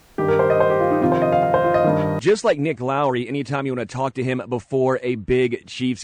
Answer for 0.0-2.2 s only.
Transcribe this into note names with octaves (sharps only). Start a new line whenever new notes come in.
G2 D#3 G4
A#4
C5
D#5
C5
G4
F4
D#4
F2 C3 D#3 F4
C5
D#5
F5
F5
C5
F4
D#5
G2 D#3